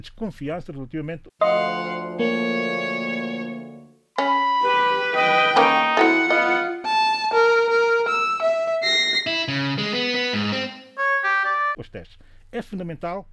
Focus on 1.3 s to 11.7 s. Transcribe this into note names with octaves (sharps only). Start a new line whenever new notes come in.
D2 F3 D#5 F5 F#5 C6
A#3 C#5
C#4 B5
G4 B4
D#5 G5
A#3 C#4 D#4 B4 C#6
C4 E4 F#4 A4 F#5
B3 F4 D#5
A5
A#4
A#4
E6
E5
A#6 C7
E4
C#3
G#3
B3
B3
G#2
C4
C#5
G4
D5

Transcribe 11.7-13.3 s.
aos testes. É fundamental